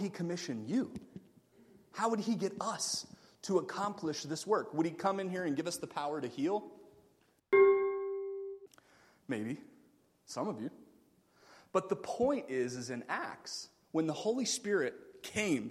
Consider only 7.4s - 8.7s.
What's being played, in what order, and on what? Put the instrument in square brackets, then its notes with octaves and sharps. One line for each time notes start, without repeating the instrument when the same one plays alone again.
[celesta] G4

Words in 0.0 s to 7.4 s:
he commission you? How would he get us to accomplish this work? Would he come in here and give us the power to heal?